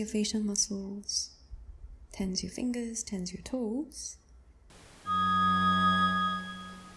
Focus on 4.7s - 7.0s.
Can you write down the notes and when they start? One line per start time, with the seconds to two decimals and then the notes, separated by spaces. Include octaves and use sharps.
5.07 F#2 D#6 G#6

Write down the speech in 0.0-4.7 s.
your facial muscles, tense your fingers, tense your toes.